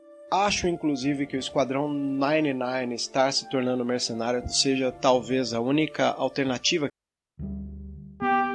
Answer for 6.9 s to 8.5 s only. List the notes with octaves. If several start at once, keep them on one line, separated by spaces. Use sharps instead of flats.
D2 G3
B3 G4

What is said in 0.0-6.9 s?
Acho, inclusive, que o Esquadrão 99 estar se tornando mercenário seja talvez a única alternativa